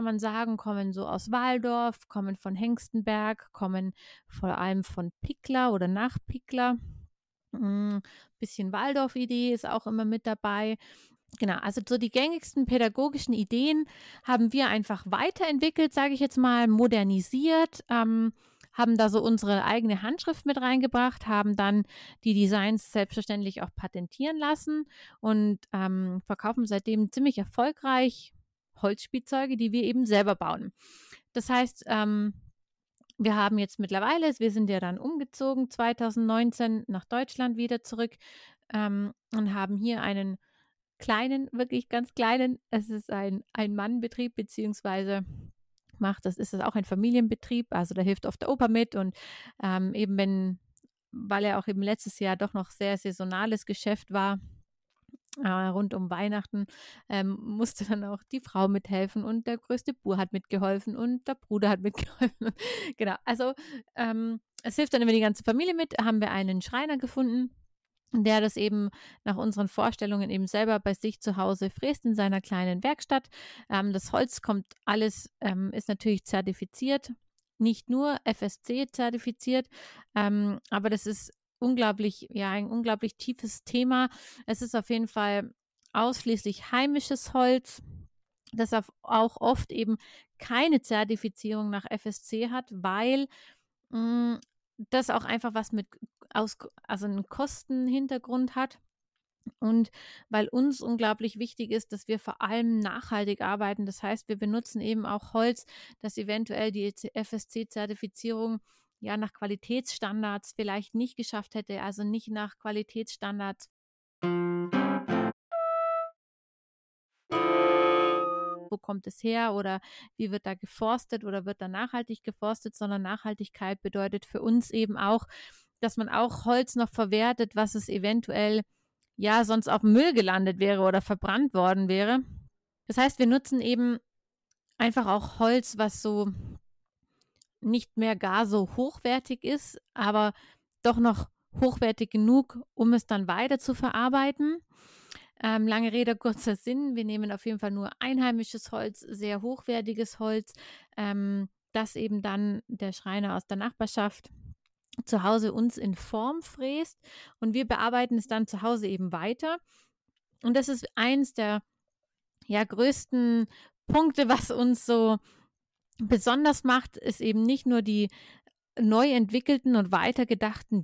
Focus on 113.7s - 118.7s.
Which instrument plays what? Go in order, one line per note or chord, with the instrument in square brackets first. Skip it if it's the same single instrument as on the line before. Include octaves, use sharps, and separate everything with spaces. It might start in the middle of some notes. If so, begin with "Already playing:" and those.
[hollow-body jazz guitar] F3
G3 C4 C#4
A2 F3 A3 C4
[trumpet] E5
[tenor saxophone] D3 [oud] F3 E4 [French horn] F4 [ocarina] D#6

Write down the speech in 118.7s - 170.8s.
wo kommt es her oder wie wird da geforstet oder wird da nachhaltig geforstet, sondern Nachhaltigkeit bedeutet für uns eben auch, dass man auch Holz noch verwertet, was es eventuell ja sonst auf Müll gelandet wäre oder verbrannt worden wäre. Das heißt, wir nutzen eben einfach auch Holz, was so nicht mehr gar so hochwertig ist, aber doch noch hochwertig genug, um es dann weiter zu verarbeiten. Ähm, lange Rede, kurzer Sinn. Wir nehmen auf jeden Fall nur einheimisches Holz, sehr hochwertiges Holz, ähm, das eben dann der Schreiner aus der Nachbarschaft zu Hause uns in Form fräst und wir bearbeiten es dann zu Hause eben weiter. Und das ist eins der ja größten Punkte, was uns so besonders macht, ist eben nicht nur die neu entwickelten und weitergedachten